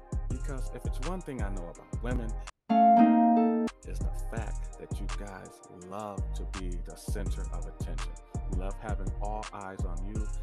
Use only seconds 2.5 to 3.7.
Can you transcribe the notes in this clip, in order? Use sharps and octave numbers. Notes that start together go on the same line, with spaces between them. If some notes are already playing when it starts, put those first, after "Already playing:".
A3 C#4 F5
A#3 C4 D#4
A4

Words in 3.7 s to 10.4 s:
is the fact that you guys love to be the center of attention. You love having all eyes on you,